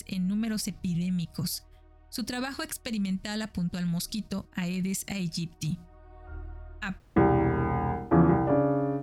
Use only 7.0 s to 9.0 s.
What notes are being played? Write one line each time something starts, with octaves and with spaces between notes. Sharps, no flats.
E1 C2 G4
E2 C#3 E3 F3
C2
C#3 D4